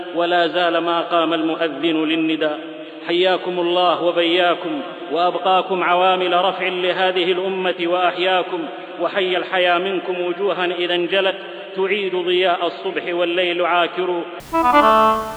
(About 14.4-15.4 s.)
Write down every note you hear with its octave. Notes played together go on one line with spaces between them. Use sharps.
E4
B3
D4
A3